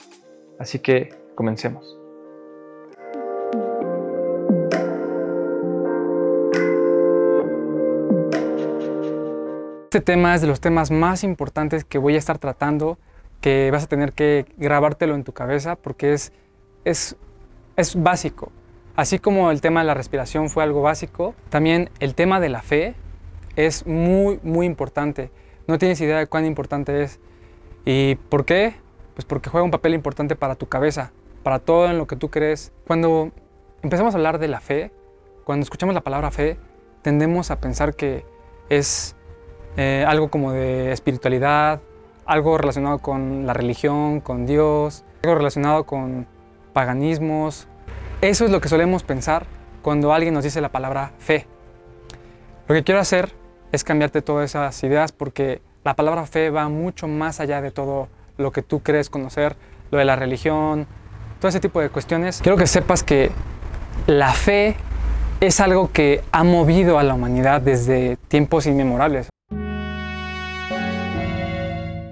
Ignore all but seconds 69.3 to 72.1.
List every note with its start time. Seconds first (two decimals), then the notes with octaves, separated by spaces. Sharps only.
69.51 D#2 G#3 F#4
70.70 F#2 A3 G4 C#5 F#5
71.15 G#1 E2 E4 C#5 F5